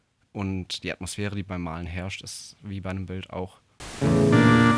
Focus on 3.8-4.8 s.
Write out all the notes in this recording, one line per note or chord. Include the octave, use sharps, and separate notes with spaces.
E2 A2 C#3
A#2 D4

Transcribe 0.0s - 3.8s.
Und die Atmosphäre, die beim Malen herrscht, ist wie bei einem Bild auch